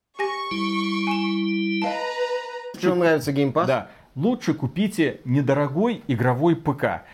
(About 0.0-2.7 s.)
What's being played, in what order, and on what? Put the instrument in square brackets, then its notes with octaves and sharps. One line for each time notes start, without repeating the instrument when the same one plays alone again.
[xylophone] G4 G#5 A#6 [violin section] C#6
[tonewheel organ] G3 E4
[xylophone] G#5 E7
[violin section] B4 A#5 [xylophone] D#5 F5 A5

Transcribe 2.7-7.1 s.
Если вам нравится Game Pass? Да, лучше купите недорогой игровой ПК.